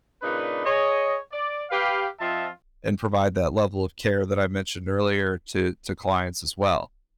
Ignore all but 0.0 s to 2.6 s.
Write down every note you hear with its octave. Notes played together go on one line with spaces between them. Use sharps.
A#2 C#3 D4 D#4 B4
G#4 C#5 D#5
D5
G4 B4 F5
F3 C4 F4 D#5 E5 A5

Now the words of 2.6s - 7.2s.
and provide that level of care that I mentioned earlier to to clients as well.